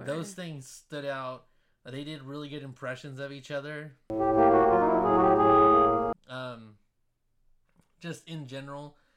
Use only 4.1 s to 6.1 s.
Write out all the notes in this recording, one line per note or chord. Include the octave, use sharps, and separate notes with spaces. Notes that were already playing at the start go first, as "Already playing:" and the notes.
Already playing: A2
G4
A#3 G4
F#4
F#3 F4
D#4
E4
A2 G#4
F#4
G4
A2 G#4
A#3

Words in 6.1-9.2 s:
Um, just in general,